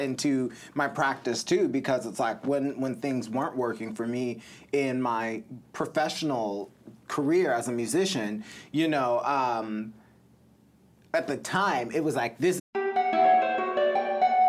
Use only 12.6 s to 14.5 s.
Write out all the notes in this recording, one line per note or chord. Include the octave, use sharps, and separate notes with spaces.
G4
F#5
E4
C#5
C5
F#4
D5
G5
F#5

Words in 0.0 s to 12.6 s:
into my practice too, because it's like when when things weren't working for me in my professional career as a musician, you know. Um, at the time, it was like this